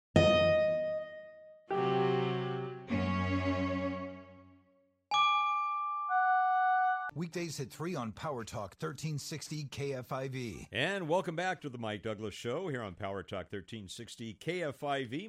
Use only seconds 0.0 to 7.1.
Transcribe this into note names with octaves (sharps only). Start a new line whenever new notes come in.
D#5
C3 F#3 G4
F#2 C#4 C#5
G#5 D6
F#5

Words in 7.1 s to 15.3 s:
Weekdays at 3 on Power Talk 1360 KFIV. And welcome back to the Mike Douglass Show here on Power Talk 1360 KFIV.